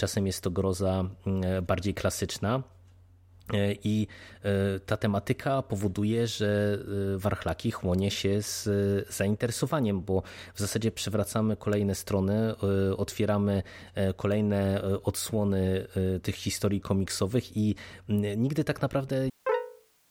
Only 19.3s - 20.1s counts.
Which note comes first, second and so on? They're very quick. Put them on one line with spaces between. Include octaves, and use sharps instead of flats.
C5 A4 B4 A#5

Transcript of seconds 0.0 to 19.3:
czasem jest to groza bardziej klasyczna. E, I e, ta tematyka powoduje, że e, warchlaki chłonie się z zainteresowaniem, bo w zasadzie przewracamy kolejne strony, otwieramy kolejne odsłony tych historii komiksowych i nigdy tak naprawdę